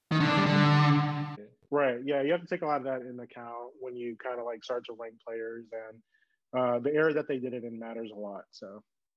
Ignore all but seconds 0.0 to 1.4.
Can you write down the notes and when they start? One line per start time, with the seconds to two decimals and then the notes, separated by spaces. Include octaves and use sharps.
0.12 D#3
0.20 D3
0.29 D4
0.37 G3
0.46 D3